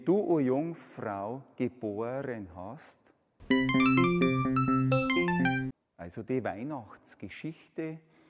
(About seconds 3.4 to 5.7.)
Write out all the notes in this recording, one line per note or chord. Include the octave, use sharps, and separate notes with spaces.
C3 B5
C6
C3
D6
E6
F3 C6
D6
C3 D6
C3
E6
C3
C4 E6
C6
F3
A5
C3
G5